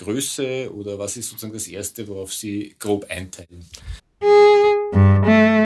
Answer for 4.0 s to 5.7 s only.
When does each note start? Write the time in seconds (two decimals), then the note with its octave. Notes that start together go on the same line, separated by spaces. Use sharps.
4.24 G#4
4.94 G2
5.26 A3